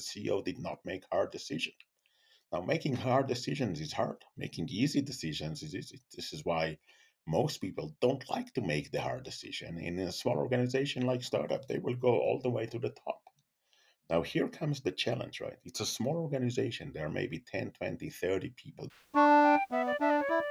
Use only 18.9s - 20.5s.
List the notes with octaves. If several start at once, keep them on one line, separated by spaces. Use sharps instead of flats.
D4 C#6
A5
G5
B3 E5
D5
D4 E5
D5
C#5
E4 D5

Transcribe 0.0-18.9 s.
CEO did not make hard decisions. Now, making hard decisions is hard. Making easy decisions is easy. This is why most people don't like to make the hard decision. In a small organization like startup, they will go all the way to the top. Now, here comes the challenge, right? It's a small organization. There are maybe 10, 20, 30 people